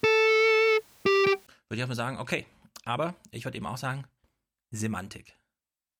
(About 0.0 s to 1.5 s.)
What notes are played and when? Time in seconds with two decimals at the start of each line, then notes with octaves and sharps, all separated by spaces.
0.04 A4
1.06 G4
1.27 G4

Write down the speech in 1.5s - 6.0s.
würde ich auch mal sagen, okay. Aber ich würde eben auch sagen, Semantik.